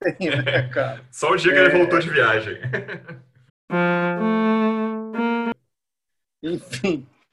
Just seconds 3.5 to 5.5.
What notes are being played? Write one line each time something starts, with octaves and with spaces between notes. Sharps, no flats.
F3
A3
A#3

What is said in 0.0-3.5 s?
bem, né, cara? Só o dia que é... ele voltou de viagem.